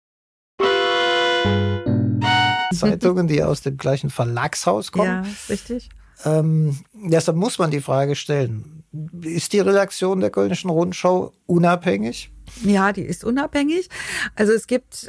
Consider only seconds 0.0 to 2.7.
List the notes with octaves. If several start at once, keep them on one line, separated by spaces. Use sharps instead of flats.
F4 G4 B4 C#6 E6
G2 G#4
G#2 B2 D4
F#5 A#5